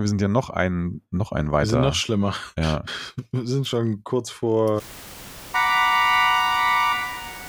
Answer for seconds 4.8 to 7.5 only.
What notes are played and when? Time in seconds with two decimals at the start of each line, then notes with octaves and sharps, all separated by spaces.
5.54 F#5 A#5 B5 D6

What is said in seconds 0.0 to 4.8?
Wir sind ja noch ein, noch ein weiter. Wir sind noch schlimmer. Ja. Wir sind schon kurz vor.